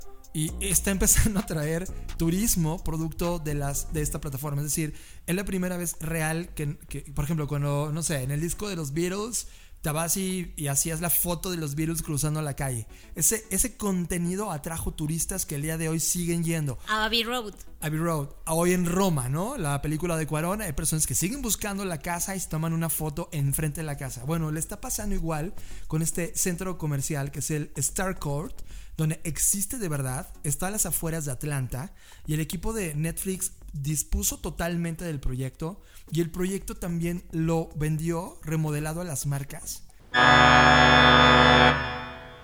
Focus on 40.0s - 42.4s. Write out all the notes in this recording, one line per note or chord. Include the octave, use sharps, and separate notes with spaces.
D2 B2 B3 G#6 A6